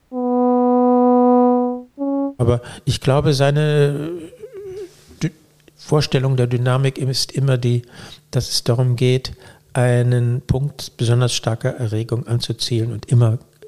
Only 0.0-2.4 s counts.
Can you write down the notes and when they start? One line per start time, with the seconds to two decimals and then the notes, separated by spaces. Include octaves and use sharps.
0.14 B3
1.99 C#4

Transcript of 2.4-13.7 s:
aber ich glaube, seine Vorstellung der Dynamik ist immer die, dass es darum geht, einen Punkt besonders starker Erregung anzuzielen und immer